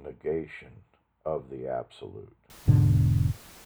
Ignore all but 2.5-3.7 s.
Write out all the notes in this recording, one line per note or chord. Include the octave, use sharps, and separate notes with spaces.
E1 G#2 B2 D3